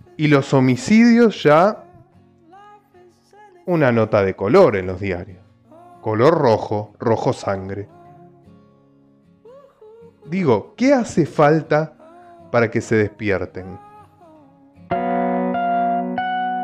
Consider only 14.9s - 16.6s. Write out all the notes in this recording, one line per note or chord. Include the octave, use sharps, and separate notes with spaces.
F#3 B3 F5
F5
F#5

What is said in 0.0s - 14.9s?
y los homicidios ya una nota de color en los diarios color rojo, rojo sangre. Digo, ¿qué hace falta para que se despierten?